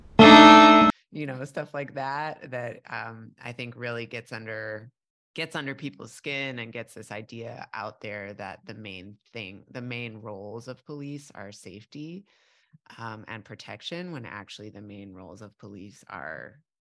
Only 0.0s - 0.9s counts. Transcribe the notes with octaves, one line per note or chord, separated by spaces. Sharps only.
A3 D4 D#4 A5 E6 C#7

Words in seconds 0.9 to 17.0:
you know stuff like that that um, i think really gets under gets under people's skin and gets this idea out there that the main thing the main roles of police are safety um, and protection when actually the main roles of police are